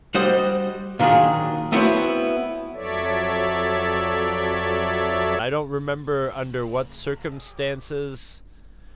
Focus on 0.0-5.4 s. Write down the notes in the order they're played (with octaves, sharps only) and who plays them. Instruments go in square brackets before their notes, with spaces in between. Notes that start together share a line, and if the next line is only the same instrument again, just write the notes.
[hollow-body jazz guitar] G3 F#4 C5 D#5
A#2 D#3 F#3 D4 G#4
A3 B3 C4 E4 F#4 C#5
[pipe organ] F2 F#3 A4 C#5 D5 E5